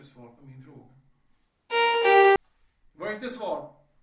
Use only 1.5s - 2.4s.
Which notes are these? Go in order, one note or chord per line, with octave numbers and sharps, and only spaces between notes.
A#4
G4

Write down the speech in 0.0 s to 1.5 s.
svar på min fråga.